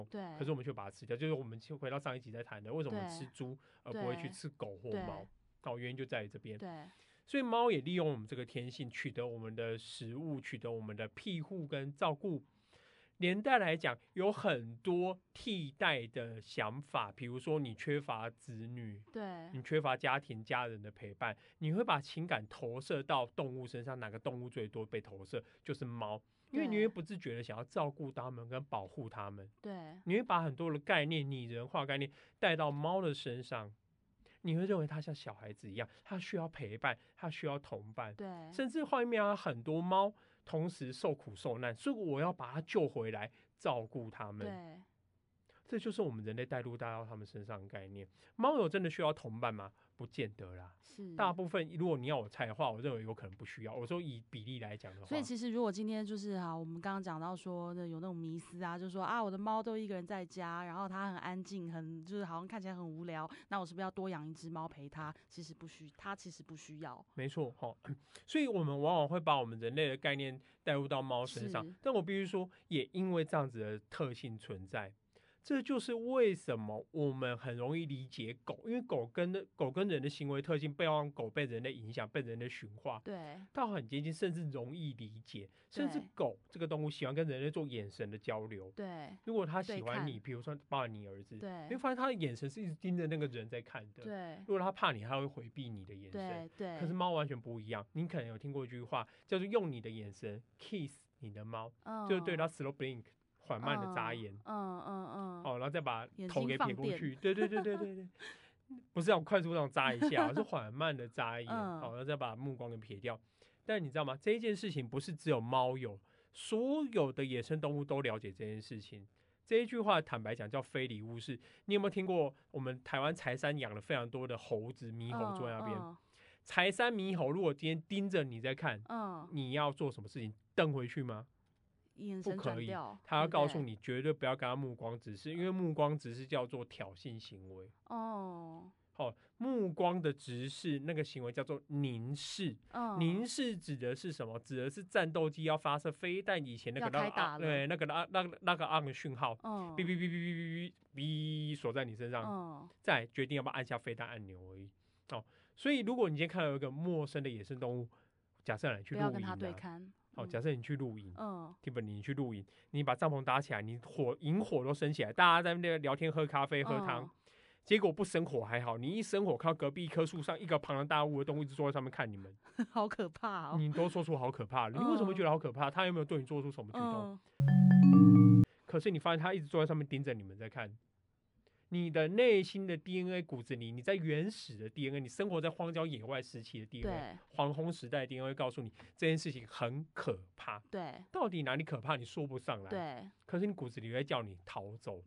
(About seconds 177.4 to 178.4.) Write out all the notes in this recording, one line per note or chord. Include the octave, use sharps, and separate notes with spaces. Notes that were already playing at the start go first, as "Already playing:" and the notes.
Already playing: C#3
F#3
F#3
C#4
A#2 D4
A#2